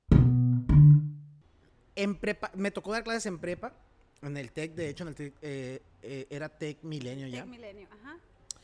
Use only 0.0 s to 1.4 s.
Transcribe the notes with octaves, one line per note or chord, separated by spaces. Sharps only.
B2
D3